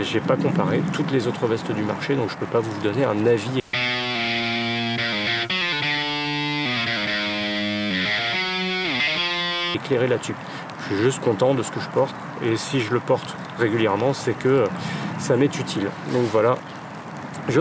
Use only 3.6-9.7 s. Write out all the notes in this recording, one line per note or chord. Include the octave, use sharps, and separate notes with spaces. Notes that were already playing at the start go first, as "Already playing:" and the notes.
B2
A#2
A#2
G#2
A#2
F#3
F3
D3
D3
B2
A#2
A#2
G#2
G#2
F#2
G#2
A#2
F#3
B2
D3
D#3
F3